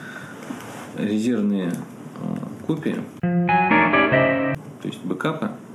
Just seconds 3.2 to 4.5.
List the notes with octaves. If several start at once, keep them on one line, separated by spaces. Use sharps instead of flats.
F3
F#3 G#5
A3 D4 D#4 A#4 C#5 D5
C#4 E4 G4 C#5 D5
C#3 C5 D#5 E5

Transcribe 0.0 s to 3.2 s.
резервные а, копии,